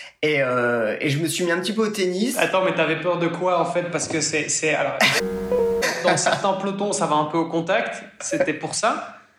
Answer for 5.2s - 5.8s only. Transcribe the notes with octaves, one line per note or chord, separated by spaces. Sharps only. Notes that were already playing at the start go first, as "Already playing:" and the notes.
Already playing: C2 F#3 A#4
B4
A#4